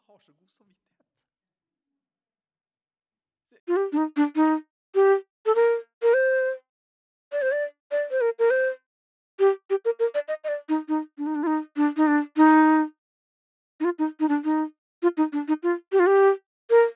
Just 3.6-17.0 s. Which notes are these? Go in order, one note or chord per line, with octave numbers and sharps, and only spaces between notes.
F4
G4
D4
D#4
D4
D#4
G4
A4
A#4
A#4
C5
D5
C5
D5
D5
C5
A#4
A#4
C5
G4
G4
A#4
A#4
D5
D#5
D#5
D5
D#4
D#4
D4
D#4
D4
F4
D#4
D4
D#4
D4
D#4
D#4
F4
D#4
D#4
D4
D#4
F4
D#4
D4
D#4
F4
G4
F4
G4
A#4